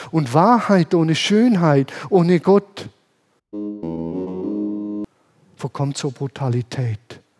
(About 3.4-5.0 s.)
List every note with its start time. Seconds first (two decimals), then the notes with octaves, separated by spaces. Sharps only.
3.53 G#2
3.82 E2
3.97 E2
4.12 F#2
4.27 F#2
4.42 G#2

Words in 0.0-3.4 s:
Und Wahrheit ohne Schönheit, ohne Gott,